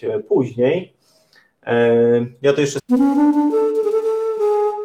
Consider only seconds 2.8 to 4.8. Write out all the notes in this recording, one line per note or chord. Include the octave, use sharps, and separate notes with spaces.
B3
C#4
D4
D4
A4
A4
G#4
A4
A4
G#4